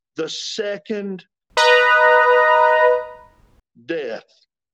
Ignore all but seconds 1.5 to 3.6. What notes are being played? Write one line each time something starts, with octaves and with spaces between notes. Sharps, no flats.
B4 D#5 A#5